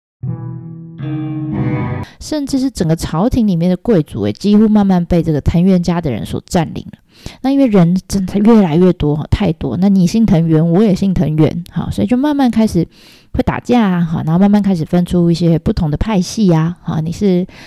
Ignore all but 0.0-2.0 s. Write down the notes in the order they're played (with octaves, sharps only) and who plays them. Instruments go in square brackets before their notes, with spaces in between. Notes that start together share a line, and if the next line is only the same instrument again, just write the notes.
[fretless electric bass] B2 E3
[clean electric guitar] C#2 D#3
[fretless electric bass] D2 G#3 [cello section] G2 B2